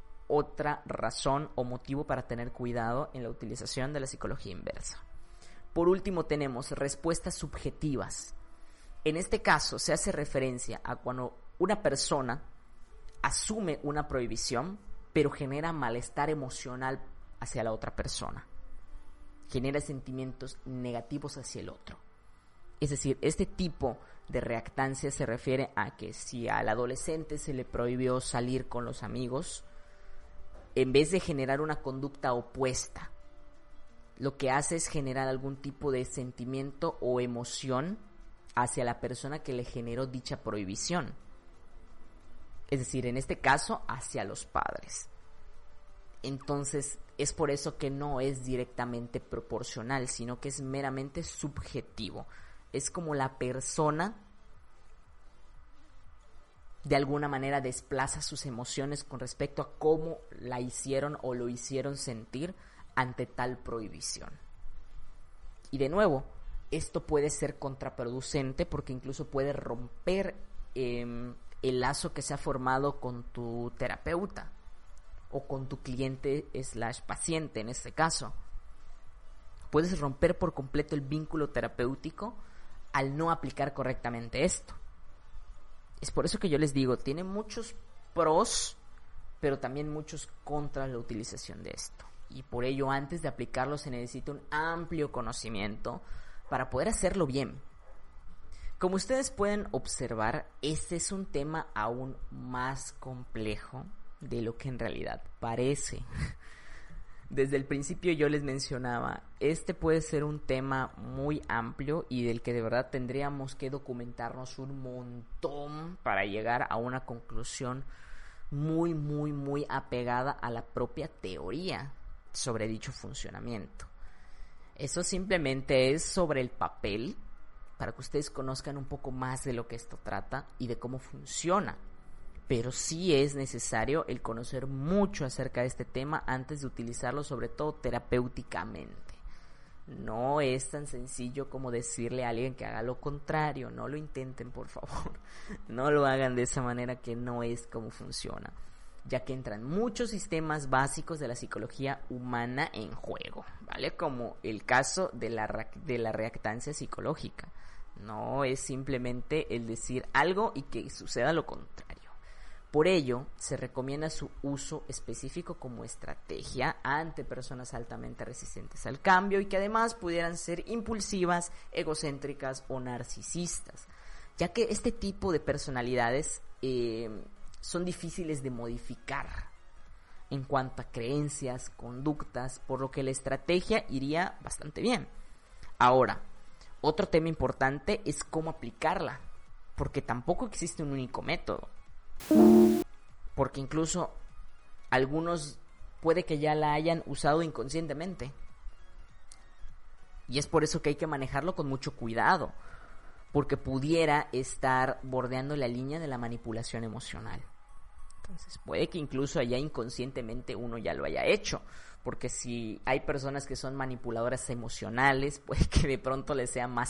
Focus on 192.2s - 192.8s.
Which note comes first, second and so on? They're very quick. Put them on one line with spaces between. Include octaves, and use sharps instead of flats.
D#4 A3 F4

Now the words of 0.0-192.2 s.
otra razón o motivo para tener cuidado en la utilización de la psicología inversa. Por último tenemos respuestas subjetivas. En este caso se hace referencia a cuando una persona asume una prohibición, pero genera malestar emocional hacia la otra persona. Genera sentimientos negativos hacia el otro. Es decir, este tipo de reactancia se refiere a que si al adolescente se le prohibió salir con los amigos, en vez de generar una conducta opuesta, lo que hace es generar algún tipo de sentimiento o emoción hacia la persona que le generó dicha prohibición. Es decir, en este caso, hacia los padres. Entonces, es por eso que no es directamente proporcional, sino que es meramente subjetivo. Es como la persona de alguna manera desplaza sus emociones con respecto a cómo la hicieron o lo hicieron sentir ante tal prohibición. Y de nuevo, esto puede ser contraproducente porque incluso puede romper em, el lazo que se ha formado con tu terapeuta o con tu cliente slash paciente en este caso. Puedes romper por completo el vínculo terapéutico al no aplicar correctamente esto. Es por eso que yo les digo, tiene muchos pros, pero también muchos contras la utilización de esto. Y por ello antes de aplicarlo se necesita un amplio conocimiento para poder hacerlo bien. Como ustedes pueden observar, este es un tema aún más complejo de lo que en realidad parece. Desde el principio yo les mencionaba, este puede ser un tema muy amplio y del que de verdad tendríamos que documentarnos un montón para llegar a una conclusión muy, muy, muy apegada a la propia teoría sobre dicho funcionamiento. Eso simplemente es sobre el papel para que ustedes conozcan un poco más de lo que esto trata y de cómo funciona pero sí es necesario el conocer mucho acerca de este tema antes de utilizarlo, sobre todo terapéuticamente. No es tan sencillo como decirle a alguien que haga lo contrario, no lo intenten por favor, no lo hagan de esa manera que no es como funciona, ya que entran muchos sistemas básicos de la psicología humana en juego, ¿vale? Como el caso de la, de la reactancia psicológica. No es simplemente el decir algo y que suceda lo contrario. Por ello, se recomienda su uso específico como estrategia ante personas altamente resistentes al cambio y que además pudieran ser impulsivas, egocéntricas o narcisistas, ya que este tipo de personalidades eh, son difíciles de modificar en cuanto a creencias, conductas, por lo que la estrategia iría bastante bien. Ahora, otro tema importante es cómo aplicarla, porque tampoco existe un único método